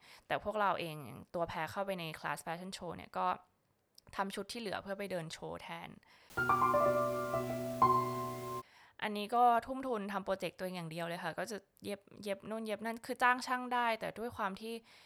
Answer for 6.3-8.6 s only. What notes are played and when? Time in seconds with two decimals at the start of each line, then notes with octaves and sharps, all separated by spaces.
6.37 B2 F6
6.49 D6
6.61 C6
6.74 D5
6.80 E5
6.85 B2 D5
7.33 B2 E5
7.50 E5
7.81 B2 C6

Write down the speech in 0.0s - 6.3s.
แต่พวกเราเองตัวแพรเข้าไปในคลาสแฟชั่นโชว์เนี่ยก็ทำชุดที่เหลือเพื่อไปเดินโชว์แทน